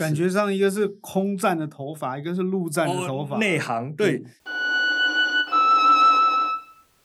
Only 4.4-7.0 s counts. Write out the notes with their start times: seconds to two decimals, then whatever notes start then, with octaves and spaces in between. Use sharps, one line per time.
4.52 F#6
5.50 E6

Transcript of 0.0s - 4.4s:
感觉上一个是空战的头发，一个是陆战的头发，哦、内行对，嗯、